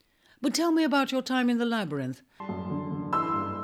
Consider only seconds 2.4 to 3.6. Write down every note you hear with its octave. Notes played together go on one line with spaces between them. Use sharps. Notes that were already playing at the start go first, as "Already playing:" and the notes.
Already playing: G3 A5 C6
F#2
D3
D3
E3 C6 E6
G2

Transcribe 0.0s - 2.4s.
But tell me about your time in the labyrinth,